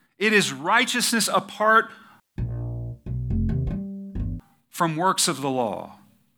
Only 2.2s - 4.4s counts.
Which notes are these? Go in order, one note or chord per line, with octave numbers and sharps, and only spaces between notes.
A#1
B1
F1
D#2 C3
F3 G3
G1 E2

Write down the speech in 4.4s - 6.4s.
from works of the law.